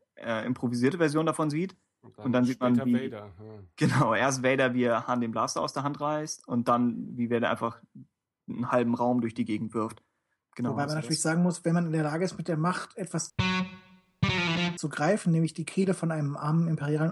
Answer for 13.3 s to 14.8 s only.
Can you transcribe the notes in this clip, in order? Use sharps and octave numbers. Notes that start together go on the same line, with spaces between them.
F#3
G3
F#3
F3
E3
F3